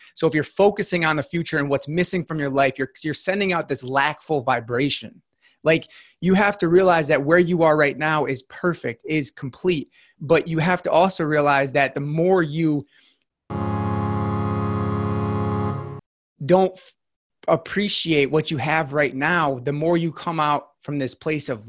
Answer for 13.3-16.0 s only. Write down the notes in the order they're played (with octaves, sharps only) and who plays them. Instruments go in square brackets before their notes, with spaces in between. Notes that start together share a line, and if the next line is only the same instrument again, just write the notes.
[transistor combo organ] F2 G#2 C#3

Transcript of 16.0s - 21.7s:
don't appreciate what you have right now, the more you come out from this place of